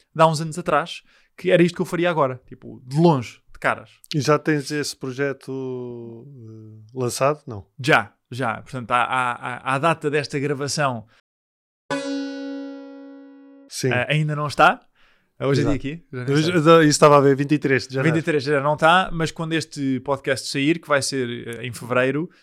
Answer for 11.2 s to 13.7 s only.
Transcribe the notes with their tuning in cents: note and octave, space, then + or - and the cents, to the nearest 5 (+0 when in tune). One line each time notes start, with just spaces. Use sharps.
C#4 +0 B4 -5